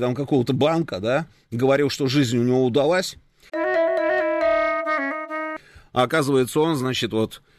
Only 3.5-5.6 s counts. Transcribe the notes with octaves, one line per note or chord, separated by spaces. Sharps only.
E4 D#5
F#4
E4 E5
F#4
E4 D#5
F#4
E4 D#5
D#4 E5
D#4
C#4
D#4
D#4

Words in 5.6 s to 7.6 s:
а оказывается он, значит, вот